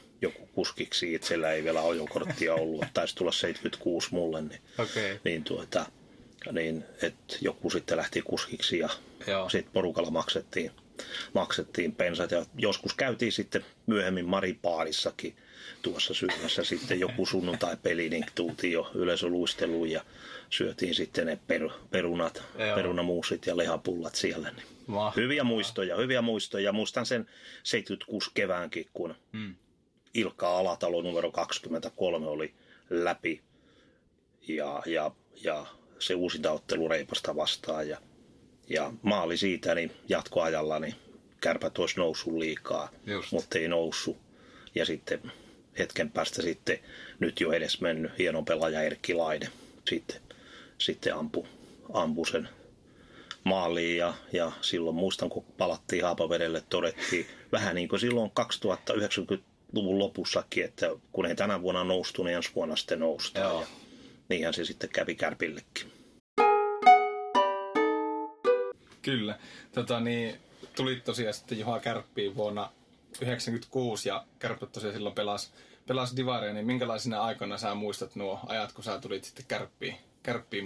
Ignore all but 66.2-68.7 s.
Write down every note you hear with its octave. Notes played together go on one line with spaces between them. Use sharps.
G#4 A#4 G#5
G#4 F#5
G4 D5 B5
D#4 A4
G4 B4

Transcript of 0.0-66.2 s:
joku kuskiksi. Itsellä ei vielä ajokorttia ollut, taisi tulla 76 mulle, niin, okay. niin, tuota, niin että joku sitten lähti kuskiksi ja sitten porukalla maksettiin, maksettiin pensat. Ja joskus käytiin sitten myöhemmin Maripaarissakin tuossa syömässä sitten joku sunnuntai-peli, niin tultiin jo yleisöluisteluun ja syötiin sitten ne per, perunat, Joo. perunamuusit ja lehapullat siellä. Niin hyviä muistoja, hyviä muistoja. Muistan sen 76 keväänkin, kun hmm. Ilkka Alatalo numero 23 oli läpi ja, ja, ja se uusinta ottelu Reipasta vastaan ja, ja maali siitä niin jatkoajalla niin kärpät olisi noussut liikaa, Just. mutta ei noussut. Ja sitten hetken päästä sitten nyt jo edes mennyt hieno pelaaja Erkki Laine sitten, sitten ampu, ampu sen maaliin ja, ja silloin muistan kun palattiin Haapavedelle todettiin vähän niin kuin silloin 2090-luvun lopussakin, että kun ei tänä vuonna noustu, niin ensi vuonna sitten noustaan. Ja niinhän se sitten kävi Kärpillekin.